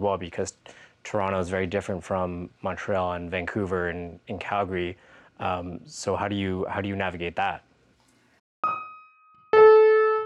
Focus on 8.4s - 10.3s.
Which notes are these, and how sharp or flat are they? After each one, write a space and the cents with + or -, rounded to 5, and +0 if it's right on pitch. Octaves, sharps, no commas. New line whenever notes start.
D#6 +15
A4 -20